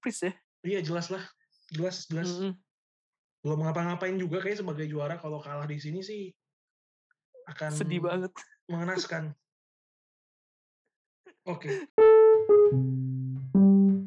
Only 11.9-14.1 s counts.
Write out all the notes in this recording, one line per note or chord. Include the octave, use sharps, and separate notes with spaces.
A4
G#4
C3
G3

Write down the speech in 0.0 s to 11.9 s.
Priest ya. Iya jelas lah. Jelas, jelas. Mm-mm. Belum ngapa-ngapain juga kayak sebagai juara kalau kalah di sini sih akan Sedih banget. mengenaskan. Oke,